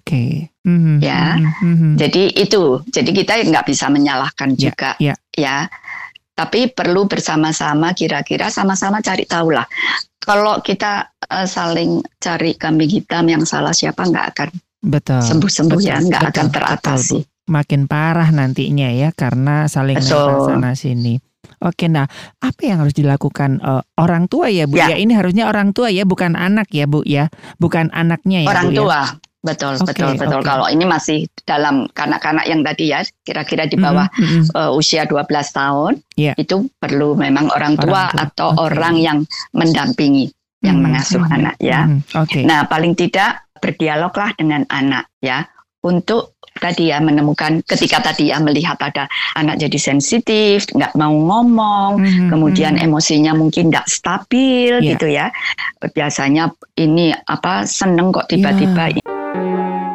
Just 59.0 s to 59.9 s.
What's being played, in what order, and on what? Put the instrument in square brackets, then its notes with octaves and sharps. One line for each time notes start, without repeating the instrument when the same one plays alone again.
[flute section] D4 [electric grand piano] G4 A#4
[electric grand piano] F#3 [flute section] G#4
[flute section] F4 G#4 A4
C#4 G#5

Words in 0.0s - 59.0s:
Okay. Mm-hmm. Ya, mm-hmm. jadi itu. Jadi kita nggak bisa menyalahkan ya, juga. Ya. ya. Tapi perlu bersama-sama kira-kira sama-sama cari tahu lah. Kalau kita uh, saling cari kambing hitam yang salah siapa nggak akan betul sembuh-sembuh ya, nggak akan teratasi. Betul. Makin parah nantinya ya karena saling sana sini. Oke, nah apa yang harus dilakukan uh, orang tua ya Bu? Ya. ya ini harusnya orang tua ya, bukan anak ya Bu ya, bukan anaknya ya Orang Bu, ya? tua. Ya? Betul, okay, betul, betul. Okay. Kalau ini masih dalam kanak-kanak yang tadi ya, kira-kira di bawah mm -hmm. uh, usia 12 tahun, yeah. itu perlu memang orang tua, orang tua. atau okay. orang yang mendampingi, yang mm -hmm. mengasuh mm -hmm. anak ya. Mm -hmm. okay. Nah, paling tidak berdialoglah dengan anak ya untuk tadi ya menemukan ketika tadi ya melihat ada anak jadi sensitif, nggak mau ngomong, mm-hmm. kemudian mm-hmm. emosinya mungkin nggak stabil yeah. gitu ya. Biasanya ini apa seneng kok tiba-tiba yeah.